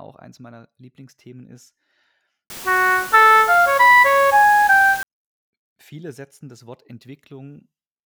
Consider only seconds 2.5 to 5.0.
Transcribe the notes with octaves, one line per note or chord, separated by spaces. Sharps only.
F#4
A4
F5
C#5
B5
C#5
G#5
G5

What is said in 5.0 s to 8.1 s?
Viele setzen das Wort Entwicklung